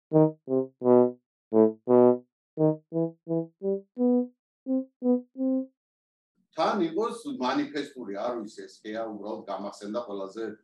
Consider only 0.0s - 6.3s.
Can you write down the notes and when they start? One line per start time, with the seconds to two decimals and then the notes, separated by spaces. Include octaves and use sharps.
0.13 D#3
0.49 C3
0.83 B2
1.53 A2
1.88 B2
2.58 D#3
2.93 E3
3.28 E3
3.63 G3
3.99 B3
4.67 C4
5.03 B3
5.38 C4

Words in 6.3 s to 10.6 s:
თან იყოს манифестური, არ ვიცი ეს ჰეა უბრალოდ გამახსენდა ყველაზე